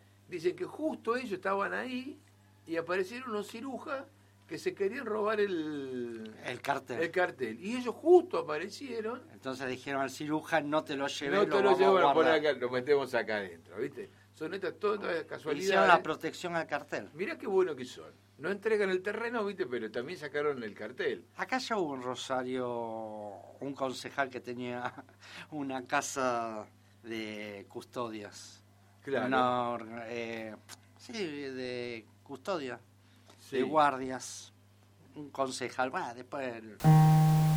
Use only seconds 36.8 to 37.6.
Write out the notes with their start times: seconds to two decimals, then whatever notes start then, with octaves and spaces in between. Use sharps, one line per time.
36.84 D#3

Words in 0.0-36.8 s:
dicen que justo ellos estaban ahí y aparecieron unos cirujas que se querían robar el, El cartel. el cartel. Y ellos justo aparecieron Entonces dijeron al cirujano, no te lo llevé, no te lo guardar". acá, lo metemos acá adentro, ¿viste? Son estas todas estas Hicieron la casualidades. protección al cartel. Mirá qué bueno que son. No entregan el terreno, ¿viste? Pero también sacaron el cartel. Acá ya hubo en Rosario un concejal que tenía una casa de custodias. Claro. Una eh, sí, de custodia, Sí. de guardias. Un concejal, bueno, después